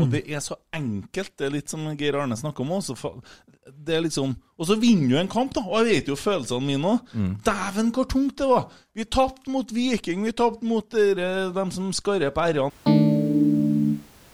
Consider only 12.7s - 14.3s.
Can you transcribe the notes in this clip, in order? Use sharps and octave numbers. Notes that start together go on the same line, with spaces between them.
D#3 A3 D4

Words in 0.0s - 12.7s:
Og det er så enkelt. Det er litt som Geir Arne snakker om også. Det er liksom Og så vinner du en kamp, da. Og jeg vet jo følelsene mine òg. Dæven, hvor tungt det var! Vi tapte mot Viking, vi tapte mot dere, dem som skarrer på r-ene.